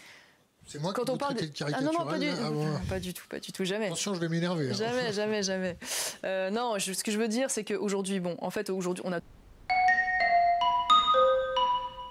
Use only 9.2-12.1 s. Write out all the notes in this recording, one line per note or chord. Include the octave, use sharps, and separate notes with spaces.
F#5
A#6
F5
B5
D#6
C5
B5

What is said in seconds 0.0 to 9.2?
c'est moi Quand qui on parle de... Ah non, non, pas du... Ah pas du tout, pas du tout, jamais. Attention, je vais m'énerver. Hein. Jamais, jamais, jamais. Euh, non, ce que je veux dire, c'est qu'aujourd'hui, bon, en fait, aujourd'hui, on a